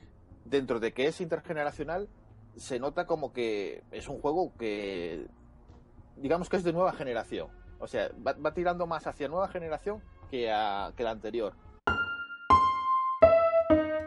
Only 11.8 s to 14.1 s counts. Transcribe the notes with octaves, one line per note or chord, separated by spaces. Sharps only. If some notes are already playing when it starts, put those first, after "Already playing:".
F6
C6
E5
D#4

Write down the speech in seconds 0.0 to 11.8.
dentro de que es intergeneracional, se nota como que es un juego que, digamos que es de nueva generación. O sea, va, va tirando más hacia nueva generación que, a, que la anterior.